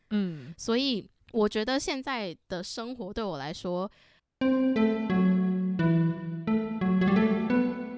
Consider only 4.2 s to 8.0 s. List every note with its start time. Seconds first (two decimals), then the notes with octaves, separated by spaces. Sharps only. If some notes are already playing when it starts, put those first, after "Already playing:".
4.41 C4
4.76 A3
5.10 F#3
5.79 E3
6.47 A3
6.81 F#3
7.01 F#3
7.08 G3
7.16 A3
7.50 B3